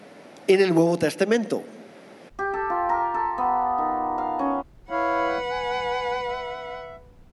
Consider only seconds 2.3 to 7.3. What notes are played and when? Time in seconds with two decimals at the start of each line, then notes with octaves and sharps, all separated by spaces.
2.39 G4
2.54 A4
2.70 F4
2.89 A#4
3.14 A4
3.38 B3
3.78 D#3
4.18 F5
4.39 C#4
4.90 E4 B4 C#5 F5 F#5
5.51 G#5
6.27 E5